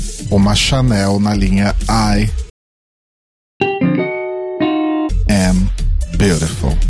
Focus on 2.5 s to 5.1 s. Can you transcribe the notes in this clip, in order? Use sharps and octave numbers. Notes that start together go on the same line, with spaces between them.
G4
D3 F3 C4
F#4 A4 D#5
D#4 F4 F#4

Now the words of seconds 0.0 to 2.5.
uma Chanel na linha I